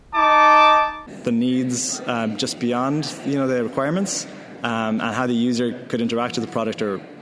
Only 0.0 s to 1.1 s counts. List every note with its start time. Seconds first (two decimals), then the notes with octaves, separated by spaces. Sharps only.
0.15 D#4 A5 D6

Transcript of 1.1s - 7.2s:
the needs um, just beyond you know the requirements um, and how the user could interact with the product or